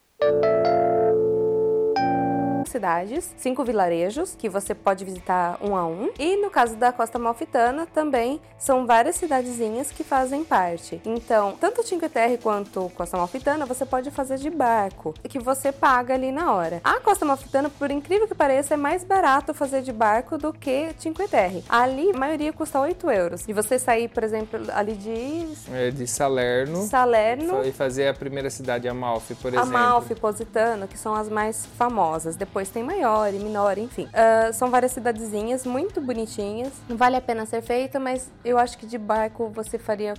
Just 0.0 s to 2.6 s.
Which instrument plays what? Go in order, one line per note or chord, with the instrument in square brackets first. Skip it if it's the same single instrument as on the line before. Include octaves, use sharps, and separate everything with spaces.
[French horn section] A#2 F3 C#4 F4 A4 [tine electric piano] D5
[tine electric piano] E5
F5
[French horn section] A#2 F3 C#4 [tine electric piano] G5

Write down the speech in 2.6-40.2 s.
cidades, cinco vilarejos que você pode visitar um a um. E no caso da Costa Malfitana, também são várias cidadezinhas que fazem parte. Então, tanto Cinque Terre quanto Costa Malfitana, você pode fazer de barco, que você paga ali na hora. A Costa Malfitana, por incrível que pareça, é mais barato fazer de barco do que Cinque Terre. Ali, a maioria custa 8 euros. E você sair, por exemplo, ali de É de Salerno. Salerno, E fazer a primeira cidade, Amalfi, por exemplo. Amalfi, Positano, que são as mais famosas. Depois tem Maior e Minor, enfim. Ah, são várias cidadezinhas muito bonitinhas. Vale a pena ser feita, mas eu acho que de barco você faria